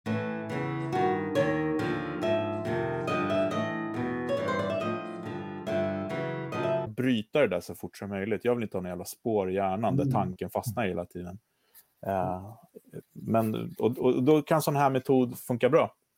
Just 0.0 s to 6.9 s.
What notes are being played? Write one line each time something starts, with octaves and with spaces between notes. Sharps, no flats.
A2 E3 C#4
E2 C#3 E3
G2 D#3 F#4
D#2 D#3 C#5
D#2 D3 F3
G#2 F3 E5
F2 C3 D#3
G2 D3 F3 D#5
E5
A2 E3 D#5
E2 B2
C#5
G2 E3 D5
C5
D5
E5
A2 F3 D#5
G2 D3 F3
G2 D3 F3 E5
F#2 C#3 E3
F#2 C#3 F3 D#5
E5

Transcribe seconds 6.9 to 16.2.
bryta det där så fort som möjligt. Jag vill inte ha några jävla spår i hjärnan där tanken fastnar hela tiden. Uh, men, och, och, då kan sån här metod funka bra.